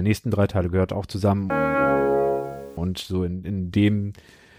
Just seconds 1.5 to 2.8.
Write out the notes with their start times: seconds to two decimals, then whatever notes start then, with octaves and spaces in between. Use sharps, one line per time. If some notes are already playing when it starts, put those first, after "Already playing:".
Already playing: D#2 C#4
1.77 C#2 C#3